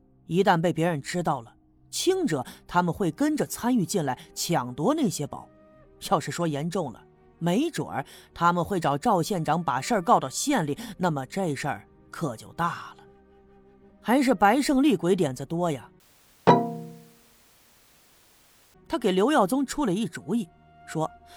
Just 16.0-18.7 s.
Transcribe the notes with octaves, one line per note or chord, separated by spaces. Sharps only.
C3 E3 A#3 B4 B5